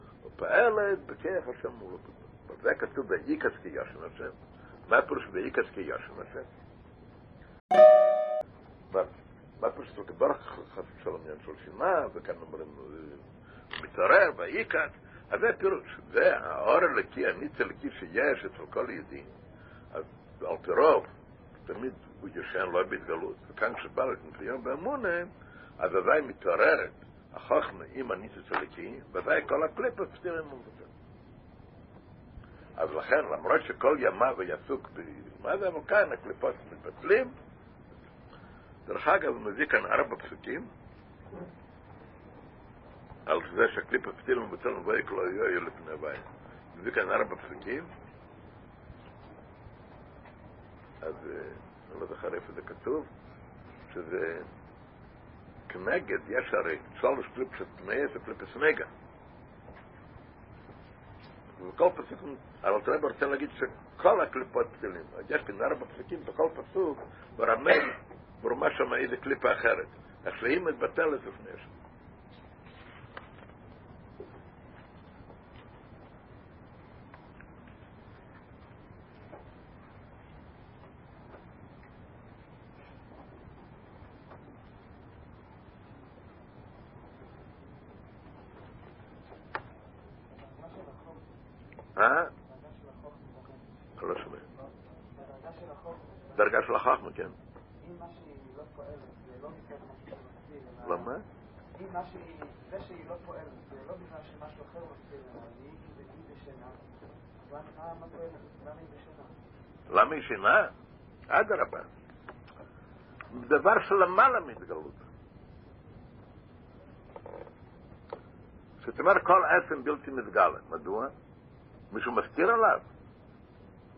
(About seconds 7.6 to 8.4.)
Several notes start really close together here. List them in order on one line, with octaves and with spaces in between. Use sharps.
F#5 D5 D#5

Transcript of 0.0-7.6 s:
ופעלת בכיח השם מול. וזה כתוב באיקס כישן השם. מה פירוש באיקס כישן השם?